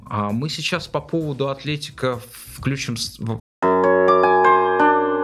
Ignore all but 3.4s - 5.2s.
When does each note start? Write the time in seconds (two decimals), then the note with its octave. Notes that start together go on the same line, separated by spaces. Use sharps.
3.62 F#2
3.84 C#5
4.08 D6
4.23 G#5
4.44 C5
4.79 D4